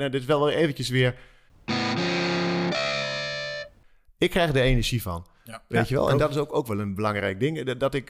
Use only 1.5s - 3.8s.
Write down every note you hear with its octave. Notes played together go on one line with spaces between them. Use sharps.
A2 B3
F3 C#4
D5 E5